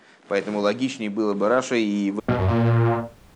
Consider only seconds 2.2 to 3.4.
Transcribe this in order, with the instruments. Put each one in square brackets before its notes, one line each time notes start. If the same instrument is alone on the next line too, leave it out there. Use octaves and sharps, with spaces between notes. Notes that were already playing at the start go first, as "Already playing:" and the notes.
[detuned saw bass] B2
F#2
A#2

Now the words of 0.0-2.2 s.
поэтому логичнее было бы Раша и в